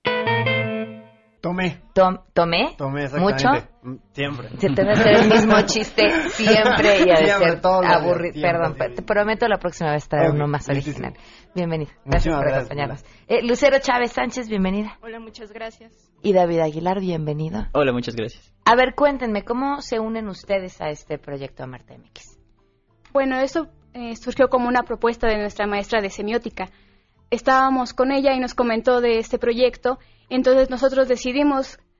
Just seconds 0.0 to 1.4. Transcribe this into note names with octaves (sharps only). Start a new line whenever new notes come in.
A3 B4
A#2 A#4
A3 C5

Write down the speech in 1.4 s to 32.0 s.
Tomé. Tomé, tomé mucho. Mm, siempre. Se te va a hacer el mismo chiste siempre y a decir aburrido. Perdón, te prometo la próxima vez traer uno más original. Bienvenida. Gracias por acompañarnos. Eh, Lucero Chávez Sánchez, bienvenida. Hola, muchas gracias. Y David Aguilar, bienvenido. Hola, muchas gracias. A ver, cuéntenme, ¿cómo se unen ustedes a este proyecto Amarte MX? Bueno, eso eh, surgió como una propuesta de nuestra maestra de semiótica. Estábamos con ella y nos comentó de este proyecto, entonces nosotros decidimos